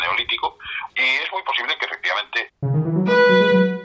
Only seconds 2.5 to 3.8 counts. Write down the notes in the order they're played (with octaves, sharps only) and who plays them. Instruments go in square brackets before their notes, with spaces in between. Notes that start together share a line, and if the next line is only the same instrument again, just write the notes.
[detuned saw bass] C#3
D#3
E3
F#3
[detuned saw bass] G#3 [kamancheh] B4
[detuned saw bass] F#3
G#3
F#3